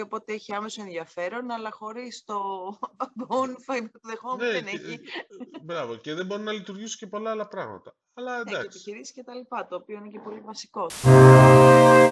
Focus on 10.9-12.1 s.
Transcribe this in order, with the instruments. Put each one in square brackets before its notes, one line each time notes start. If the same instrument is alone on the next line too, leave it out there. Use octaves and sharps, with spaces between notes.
[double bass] C3 [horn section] A#3 D#4 G4 C5